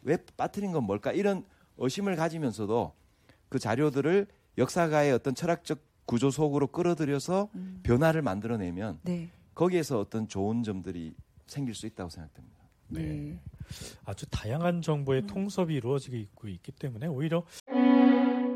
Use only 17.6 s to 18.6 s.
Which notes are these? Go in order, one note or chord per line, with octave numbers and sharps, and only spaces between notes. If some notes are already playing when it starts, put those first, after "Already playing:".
B3 C#4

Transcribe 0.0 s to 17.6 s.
왜 빠뜨린 건 뭘까? 이런 의심을 가지면서도 그 자료들을 역사가의 어떤 철학적 구조 속으로 끌어들여서 변화를 만들어내면 네. 거기에서 어떤 좋은 점들이 생길 수 있다고 생각됩니다. 네. 아주 다양한 정보의 통섭이 이루어지고 있기 때문에 오히려